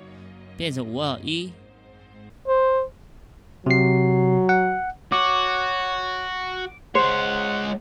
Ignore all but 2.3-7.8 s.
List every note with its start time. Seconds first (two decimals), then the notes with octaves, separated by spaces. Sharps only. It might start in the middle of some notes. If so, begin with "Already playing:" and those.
2.48 C5
3.66 C3 F#3 C7
4.49 F#5
5.12 F#4 C#5 D6
6.95 G#3 C5 C#5 F#5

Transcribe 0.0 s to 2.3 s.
变成五二一，